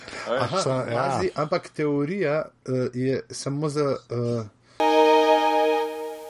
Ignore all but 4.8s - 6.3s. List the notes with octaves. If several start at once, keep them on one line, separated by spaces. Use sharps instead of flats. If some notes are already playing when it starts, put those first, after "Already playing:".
Already playing: D#4 A#4 D#5 G#5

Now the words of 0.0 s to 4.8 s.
Aha, Sa, ja. Azi, ampak teorija uh, je samo za. Uh,